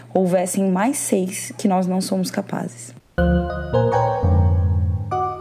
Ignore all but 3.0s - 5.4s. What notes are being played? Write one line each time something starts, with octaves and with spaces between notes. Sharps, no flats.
D2 F3 C5 F5 F#6
D#5
A#2 A#4 C5 G#5
B4 C#5 G5 G#5 A#5 C#6
F2 G#2 D3
F#4 D#5 F#5 D6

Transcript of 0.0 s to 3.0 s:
houvessem mais seis que nós não somos capazes.